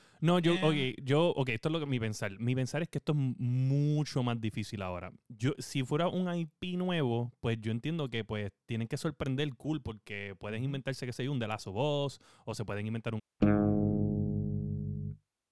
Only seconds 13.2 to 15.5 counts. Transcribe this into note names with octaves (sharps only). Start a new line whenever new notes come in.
G1 G#2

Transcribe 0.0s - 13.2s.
No, yo, Eh. ok, yo, ok, esto es lo que mi pensar. Mi pensar es que esto es mucho más difícil ahora. Yo, si fuera un IP nuevo, pues yo entiendo que pues tienen que sorprender cool, porque pueden inventarse que sea un The Last of Us, o se pueden inventar un